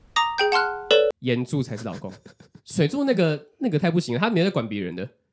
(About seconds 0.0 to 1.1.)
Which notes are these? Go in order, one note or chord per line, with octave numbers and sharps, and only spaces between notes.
A#5 D6 D#6 A#6
G#4 G5 G6
F#5 A5 C6 F6 F#6
A4 B4 C#5 D5 E7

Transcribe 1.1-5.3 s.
炎柱才是老公，水柱那个那个太不行了，他没在管别人的。